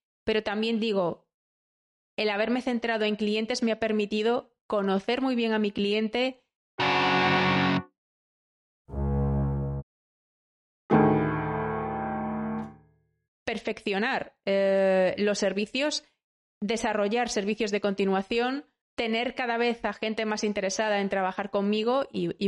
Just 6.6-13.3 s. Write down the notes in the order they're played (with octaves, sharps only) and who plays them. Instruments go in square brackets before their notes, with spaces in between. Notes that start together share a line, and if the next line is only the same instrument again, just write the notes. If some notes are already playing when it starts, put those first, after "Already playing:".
[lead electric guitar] F#2 C#3 [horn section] C4 D4 F#4
[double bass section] C#2
[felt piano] D2 A2 D#3 A3 G#4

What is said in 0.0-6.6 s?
Pero también digo, el haberme centrado en clientes me ha permitido conocer muy bien a mi cliente,